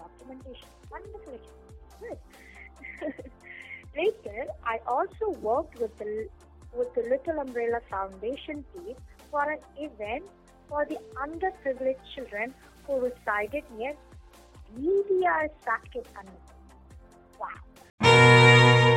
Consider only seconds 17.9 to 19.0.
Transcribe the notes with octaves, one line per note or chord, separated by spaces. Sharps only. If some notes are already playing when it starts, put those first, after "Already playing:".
B2 A#4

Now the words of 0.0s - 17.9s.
documentation. Wonderful experience. Good. Later, I also worked with the with the Little Umbrella Foundation team for an event for the underprivileged children who resided near DDR Saket Wow.